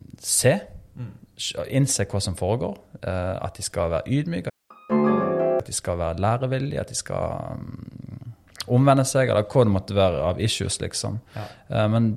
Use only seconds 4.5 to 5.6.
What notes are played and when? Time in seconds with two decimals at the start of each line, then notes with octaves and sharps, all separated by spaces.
4.70 D#6
4.89 D2 A3 F#4 A4 C6
5.04 G2 C#4 G#4 D6 D#6
5.18 E3 C4 F#4 D5
5.39 F4 E5 G5